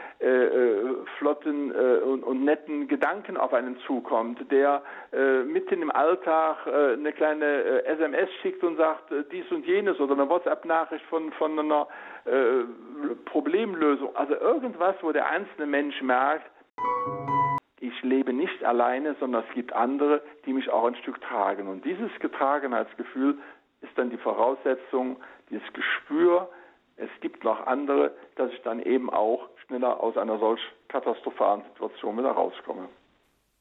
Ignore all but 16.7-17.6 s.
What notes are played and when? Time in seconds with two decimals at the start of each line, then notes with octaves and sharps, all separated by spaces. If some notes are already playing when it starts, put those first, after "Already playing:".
16.78 B5
16.83 B3 C#6
17.06 C#3
17.28 C#3 B5